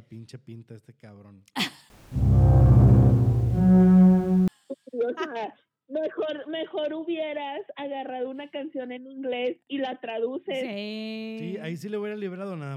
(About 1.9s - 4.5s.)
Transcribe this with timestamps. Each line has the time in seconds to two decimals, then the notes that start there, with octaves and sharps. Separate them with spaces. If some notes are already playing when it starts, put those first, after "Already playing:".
2.14 C2 G2 A#2
3.57 F#3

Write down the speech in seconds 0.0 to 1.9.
pinche pinta de este cabrón.